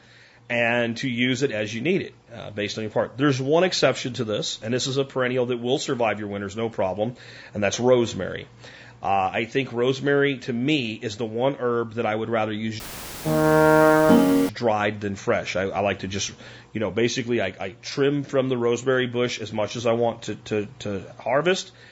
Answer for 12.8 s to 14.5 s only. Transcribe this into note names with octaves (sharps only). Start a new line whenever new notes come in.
D#2 D#3
F#3 A#3 C#4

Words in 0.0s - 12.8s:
and to use it as you need it uh, based on your part. There's one exception to this, and this is a perennial that will survive your winters no problem, and that's rosemary. Uh, I think rosemary to me is the one herb that I would rather use